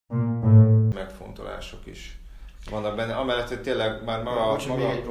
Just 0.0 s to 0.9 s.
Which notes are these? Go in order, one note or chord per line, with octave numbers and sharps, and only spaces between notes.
A#2
A2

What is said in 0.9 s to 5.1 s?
megfontolások is vannak benne. Amellett, hogy tényleg már maga, Bocs, maga,